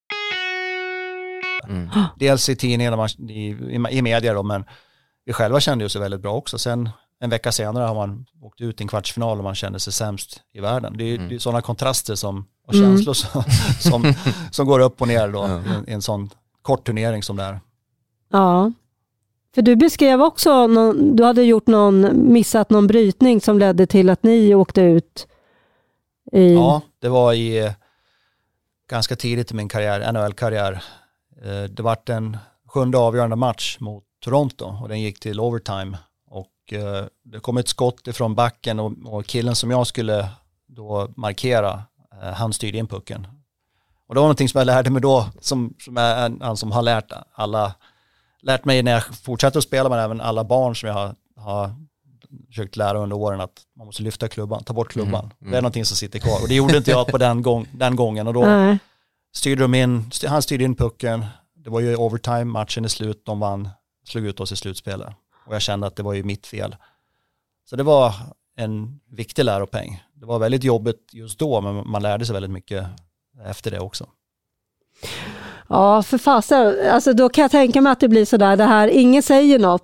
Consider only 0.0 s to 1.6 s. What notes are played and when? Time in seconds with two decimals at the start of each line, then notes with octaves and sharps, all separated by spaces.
0.12 G#4
0.31 F#4
1.43 F#4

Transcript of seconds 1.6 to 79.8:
Mm. Dels i tidningarna, i, i, i media då, men vi själva kände ju sig väldigt bra också. Sen en vecka senare har man åkt ut i en kvartsfinal och man kände sig sämst i världen. Det är Mm. det är sådana kontraster som, och Mm. känslor som, som, som går upp och ner då Ja. i, en, i en sån kort turnering som det är. Ja. För du beskrev också, någon, du hade gjort någon, missat någon brytning som ledde till att ni åkte ut i... Ja, det var i ganska tidigt i min karriär, NHL-karriär. Eh, Det vart en sjunde avgörande match mot Toronto och den gick till overtime. Och eh, det kom ett skott ifrån backen och, och killen som jag skulle då markera, eh, han styrde in pucken. Och det var någonting som jag lärde mig då, som, som är som har lärt alla, lärt mig när jag fortsatte att spela, men även alla barn som jag har, har försökt lära under åren att man måste lyfta klubban, ta bort klubban. Mm, mm. Det är någonting som sitter kvar. Och det gjorde inte jag på den, gång, den gången. Och då styrde de in, han styrde in pucken. Det var ju overtime, matchen är slut, de vann, slog ut oss i slutspelet. Och jag kände att det var ju mitt fel. Så det var en viktig läropeng. Det var väldigt jobbigt just då men man lärde sig väldigt mycket efter det också. Ja, för fasen. Alltså då kan jag tänka mig att det blir sådär, det här, ingen säger något,